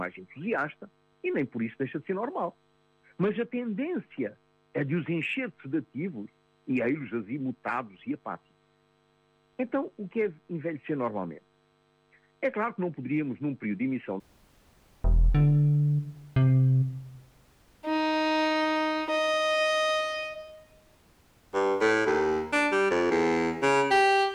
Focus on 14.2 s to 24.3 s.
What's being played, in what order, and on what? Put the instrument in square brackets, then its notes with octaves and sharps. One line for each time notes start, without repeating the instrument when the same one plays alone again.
[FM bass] E1
D3
C3
[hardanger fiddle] D#4
D#5
[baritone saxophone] G2
A2
D#2
D4
G3
F2
E2
C#3
G4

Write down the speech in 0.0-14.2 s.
mais entusiasta e nem por isso deixa de ser normal. Mas a tendência é de os encher de sedativos e aí-los assim mutados e apáticos. Então, o que é envelhecer normalmente? É claro que não poderíamos, num período de emissão